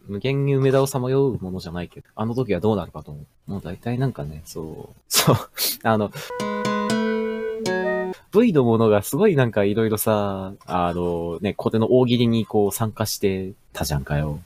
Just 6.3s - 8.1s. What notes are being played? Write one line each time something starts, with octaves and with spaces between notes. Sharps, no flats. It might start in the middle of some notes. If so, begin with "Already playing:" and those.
Already playing: B4
G#3
G#3
A3
F#3 C#5
D#5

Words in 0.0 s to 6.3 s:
無限に梅田をさまようものじゃないけど、あの時はどうなるかと思う。もう大体なんかね、そう、そう、あの、